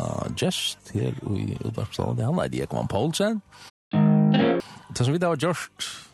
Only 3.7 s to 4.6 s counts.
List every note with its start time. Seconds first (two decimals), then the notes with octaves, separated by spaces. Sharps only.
3.93 G#2 D#3
4.34 C4
4.39 C#3 F3 A#3 C#4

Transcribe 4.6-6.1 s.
Det som vi tar gjort